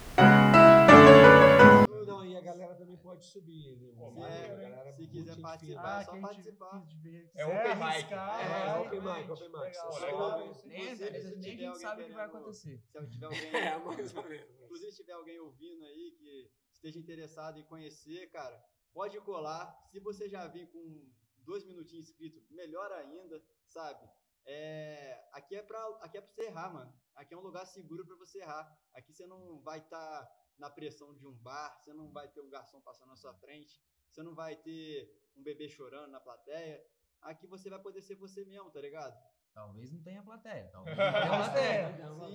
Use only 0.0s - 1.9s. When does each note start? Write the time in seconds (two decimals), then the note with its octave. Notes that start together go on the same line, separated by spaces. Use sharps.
0.18 C#3 G#3 B3 F#4 F#5
0.54 E4 E5
0.88 F#2 D3 A3 D4 D5
1.07 C#5
1.24 B4
1.41 C#5
1.59 A2 G#3 B3 B4